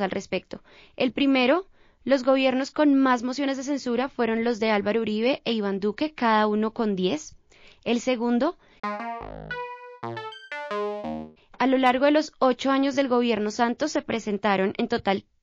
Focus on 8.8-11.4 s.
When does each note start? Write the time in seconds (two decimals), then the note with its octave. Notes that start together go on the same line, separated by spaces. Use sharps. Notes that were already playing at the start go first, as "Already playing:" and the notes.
8.84 G#3
9.00 A#3
9.21 G#1
9.51 B4
10.03 A#2
10.17 A4
10.32 G6
10.52 D4
10.71 G#3
11.04 D#2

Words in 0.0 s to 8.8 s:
al respecto. El primero los gobiernos con más mociones de censura fueron los de Álvaro Uribe e Iván Duque, cada uno con diez. El segundo,